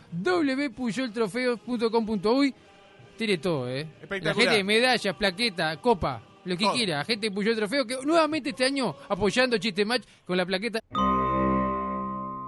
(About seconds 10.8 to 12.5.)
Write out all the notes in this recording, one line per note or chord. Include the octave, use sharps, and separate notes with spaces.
C2 C6 D#6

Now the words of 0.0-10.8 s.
www.puyoltrofeos.com.uy. Tiene todo, ¿eh? La Espectacular. gente de medallas, plaqueta, copa. Lo que Todo. quiera, gente de Puyol Trofeo, que nuevamente este año apoyando Chiste Match con la plaqueta